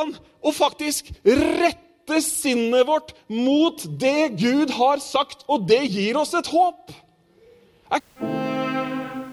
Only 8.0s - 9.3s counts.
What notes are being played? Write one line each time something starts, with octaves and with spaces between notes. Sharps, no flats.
C3 D#3 A3 C4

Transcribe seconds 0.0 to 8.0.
an å faktisk rette sinnet vårt mot det Gud har sagt, og det gir oss et håp. Er